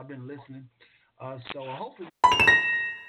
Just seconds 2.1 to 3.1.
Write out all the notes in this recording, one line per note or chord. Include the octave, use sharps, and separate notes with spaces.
B5
F7
E7
A#6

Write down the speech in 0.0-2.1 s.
I've been listening. Uh, so hopefully